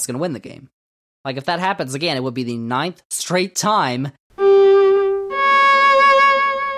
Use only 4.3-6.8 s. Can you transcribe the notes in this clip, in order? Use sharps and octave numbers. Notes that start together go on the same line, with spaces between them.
G4
C#5